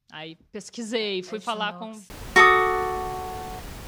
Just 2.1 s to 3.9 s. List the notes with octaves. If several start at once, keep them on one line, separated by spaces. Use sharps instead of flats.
F#4 A4 D6 D#6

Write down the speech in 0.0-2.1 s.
Aí pesquisei, fui É, falar com Stilnox.